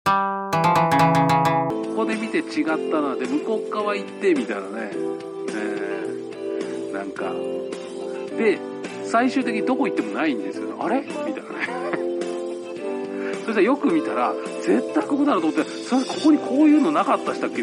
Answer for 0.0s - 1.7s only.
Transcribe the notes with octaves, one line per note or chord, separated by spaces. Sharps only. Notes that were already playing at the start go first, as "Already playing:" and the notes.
G3
E3
F3
E3
C#3
E3
C#3
C#3
E3